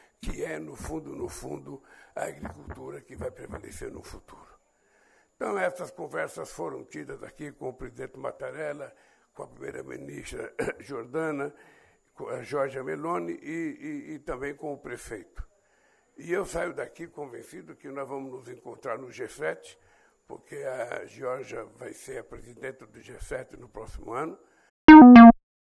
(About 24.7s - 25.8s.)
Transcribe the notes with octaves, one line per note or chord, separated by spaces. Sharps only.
D#4
B3
A#3